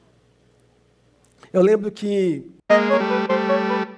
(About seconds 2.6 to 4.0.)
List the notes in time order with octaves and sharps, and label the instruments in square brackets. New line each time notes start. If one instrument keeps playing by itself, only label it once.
[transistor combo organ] G#3 A#3 [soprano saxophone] D#5
[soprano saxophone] C#5
[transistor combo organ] A#3
G3 A3
[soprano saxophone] B4
[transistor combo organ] G3 A3 [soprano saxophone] C5
[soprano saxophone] C#5
B4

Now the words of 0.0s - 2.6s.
Eu lembro que